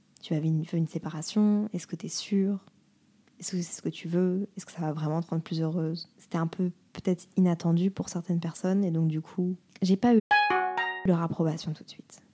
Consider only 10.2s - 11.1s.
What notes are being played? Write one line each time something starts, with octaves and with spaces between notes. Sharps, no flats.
G#5
F#4
A#5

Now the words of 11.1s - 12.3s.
leur approbation tout de suite.